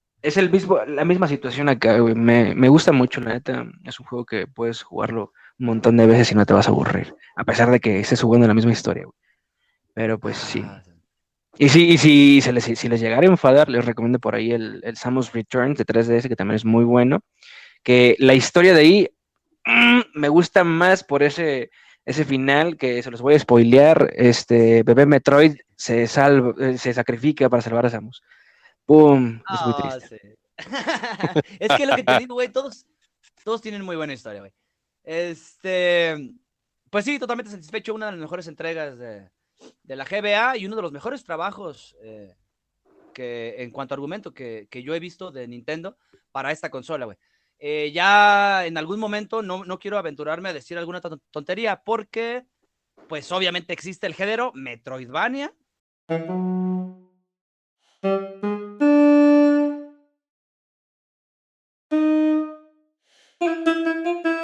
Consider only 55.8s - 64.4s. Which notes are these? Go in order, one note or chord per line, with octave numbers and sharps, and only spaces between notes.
E3
F#3
G3
G#3
D4
D#4
F4
E4
E4
E4
F4
E4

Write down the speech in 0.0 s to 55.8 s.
es el mismo, la misma situación acá, güey. Me, me gusta mucho, la neta. Es un juego que puedes jugarlo un montón de veces y no te vas a aburrir. A pesar de que estés jugando la misma historia. Pero pues sí. Ah, Y sí, y si, se les, si les llegara a enfadar, les recomiendo por ahí el, el Samus Returns de 3DS, que también es muy bueno. Que la historia de ahí mm, me gusta más por ese, ese final que se los voy a spoilear. Este bebé Metroid se salva, eh, se sacrifica para salvar a Samus. ¡Pum! Es muy Ah, triste. sí. es que lo que te digo, güey, todos, todos tienen muy buena historia, güey. Este, pues sí, totalmente satisfecho. Una de las mejores entregas de, de la GBA y uno de los mejores trabajos eh, que en cuanto a argumento que, que, yo he visto de Nintendo para esta consola, güey. Eh, ya en algún momento no, no, quiero aventurarme a decir alguna tontería porque, pues obviamente existe el género Metroidvania,